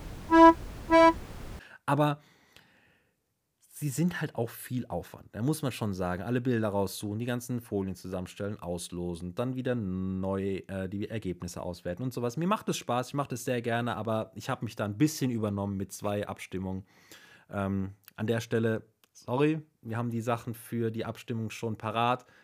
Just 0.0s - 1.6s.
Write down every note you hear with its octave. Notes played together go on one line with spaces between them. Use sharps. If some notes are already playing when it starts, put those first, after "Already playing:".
E4
E4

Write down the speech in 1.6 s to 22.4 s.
Aber sie sind halt auch viel Aufwand. Da muss man schon sagen. Alle Bilder raussuchen, die ganzen Folien zusammenstellen, auslosen, dann wieder neu äh, die Ergebnisse auswerten und sowas. Mir macht es Spaß, ich mache das sehr gerne, aber ich habe mich da ein bisschen übernommen mit zwei Abstimmungen. Ähm, an der Stelle, sorry, wir haben die Sachen für die Abstimmung schon parat.